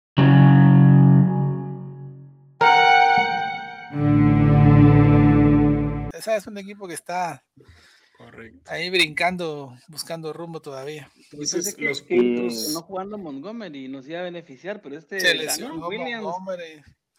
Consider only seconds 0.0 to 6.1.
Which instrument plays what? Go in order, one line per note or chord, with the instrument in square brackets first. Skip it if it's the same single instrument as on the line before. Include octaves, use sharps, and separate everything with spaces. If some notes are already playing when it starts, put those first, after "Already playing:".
[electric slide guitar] C#3 F#3
[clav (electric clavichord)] A#4 [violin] F#5 [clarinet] G5
[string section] A1 D3